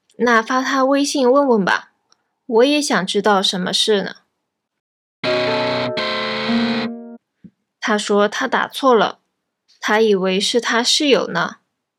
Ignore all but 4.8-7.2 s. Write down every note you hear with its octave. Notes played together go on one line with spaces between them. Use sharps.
B2 C#4 F#4 D#5
A4 G6
A3 C5
A#3